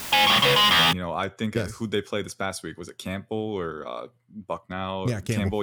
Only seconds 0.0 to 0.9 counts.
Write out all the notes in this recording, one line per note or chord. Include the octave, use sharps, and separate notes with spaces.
C5 G#5
A2 G3
C#3 B4
G#3
E2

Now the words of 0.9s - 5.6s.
You know, I think Yes. who they played this past week was it Campbell or uh, Bucknow? Yeah, Campbell.